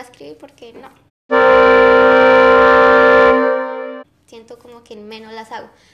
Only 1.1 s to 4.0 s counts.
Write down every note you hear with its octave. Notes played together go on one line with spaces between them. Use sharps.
C4 A#4 D5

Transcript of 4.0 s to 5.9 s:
siento como que menos las hago.